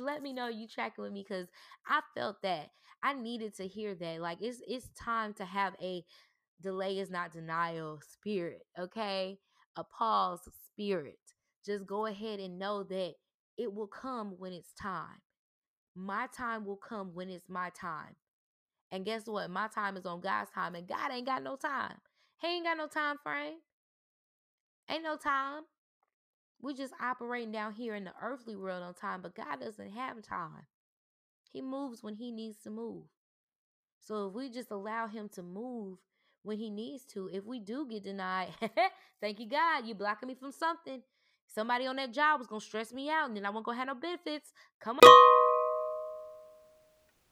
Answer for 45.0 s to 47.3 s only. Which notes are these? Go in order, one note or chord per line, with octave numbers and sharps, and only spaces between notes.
B4 D#5 C6 C#6 D#6